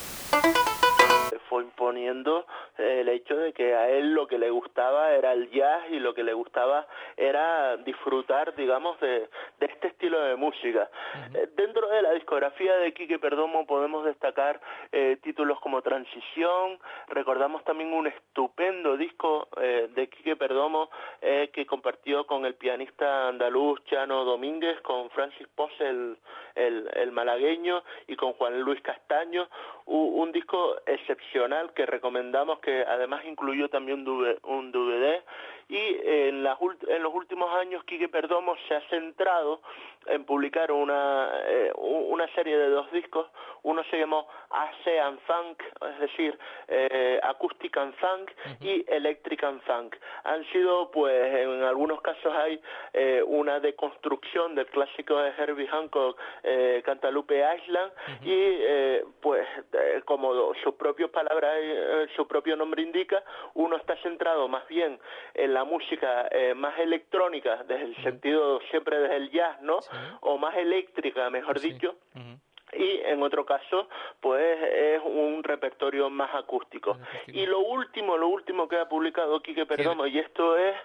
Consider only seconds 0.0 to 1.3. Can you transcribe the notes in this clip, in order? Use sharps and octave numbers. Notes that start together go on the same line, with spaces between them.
D4
E4
B4
A4
B4
B2 A3 B4
B4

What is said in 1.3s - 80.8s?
fue imponiendo el hecho de que a él lo que le gustaba era el jazz y lo que le gustaba era disfrutar, digamos, de de, este estilo de música. Eh, dentro de la discografía de Quique Perdomo podemos destacar eh, títulos como Transición, recordamos también un estupendo disco eh, de Quique Perdomo que compartió con el pianista andaluz Chano Domínguez, con Francis Pose, el, el, malagueño, y con Juan Luis Castaño, un, disco excepcional que recomendamos que además incluyó también un DVD y en, en los últimos años Quique Perdomo se ha centrado en publicar una, eh, una serie de dos discos, uno se llamó ASEAN Funk, es decir, eh, Acoustic and Funk y Electric and Funk. Han sido, pues, en algunos casos hay eh, una deconstrucción del clásico de Herbie Hancock, eh, Cantalupe Island, y pues, como su propio palabra, su propio nombre indica, uno está centrado más bien en la música más electrónica, desde el sentido siempre desde el jazz, ¿no? O más eléctrica, mejor dicho y en otro caso pues es un repertorio más acústico. Y lo último, lo último que ha publicado Quique Perdomo, y esto es...